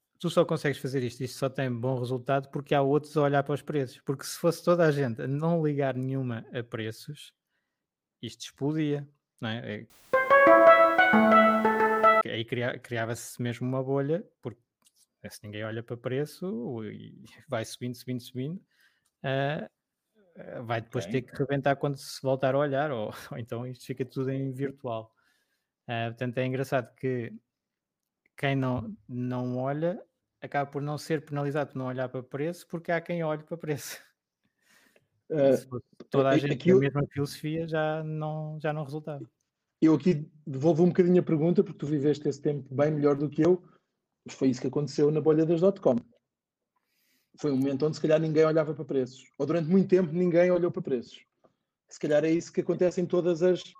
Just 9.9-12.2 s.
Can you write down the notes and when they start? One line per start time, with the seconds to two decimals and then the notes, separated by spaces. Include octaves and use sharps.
10.13 C5
10.30 C#5
10.47 E4
10.67 E5
10.98 F#5
11.13 A3
11.32 E5
11.65 A4
11.80 A4
12.04 E5